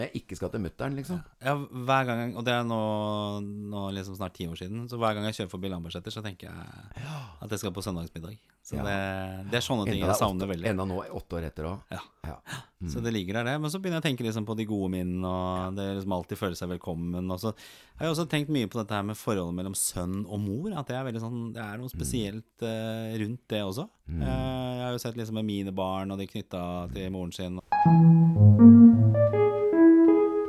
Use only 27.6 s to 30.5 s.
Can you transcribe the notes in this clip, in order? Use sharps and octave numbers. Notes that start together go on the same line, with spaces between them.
G#5
E3
G#2
A#3
A2
D5
G#4
E4
G#4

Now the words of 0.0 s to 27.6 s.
jeg ikke skal til mutter'n, liksom? Ja, hver gang, og det er nå, nå liksom snart ti år siden, så hver gang jeg kjører forbi Lambertseter, så tenker jeg at jeg skal på søndagsmiddag. Så Ja. det, det er sånne ting jeg savner veldig. Enda nå, åtte år etter òg. Ja. Ja. Så det ligger der, det. Men så begynner jeg å tenke liksom på de gode minnene, og det liksom alltid føle seg velkommen. Og så har jeg også tenkt mye på dette her med forholdet mellom sønn og mor. At det er sånn Det er noe spesielt uh, rundt det også. Eh, jeg har jo sett liksom med mine barn, og de knytta til moren sin,